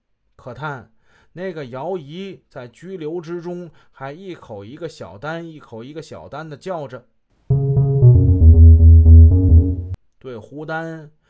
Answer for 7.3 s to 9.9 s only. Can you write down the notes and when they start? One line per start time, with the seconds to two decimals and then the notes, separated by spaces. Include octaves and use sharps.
7.50 C#3
7.76 C#3
8.02 B2
8.14 F#2
8.28 F#2
8.41 E2
8.54 E2
8.79 E2
9.05 E2
9.31 F#2
9.49 E2
9.57 F#2